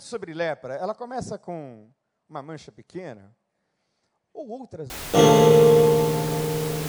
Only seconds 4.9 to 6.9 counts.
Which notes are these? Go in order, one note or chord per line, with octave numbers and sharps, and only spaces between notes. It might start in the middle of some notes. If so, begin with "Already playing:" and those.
A#1 D#2 A#2 C#3 F3 A3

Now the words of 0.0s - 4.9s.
sobre lepra, ela começa com uma mancha pequena, ou outras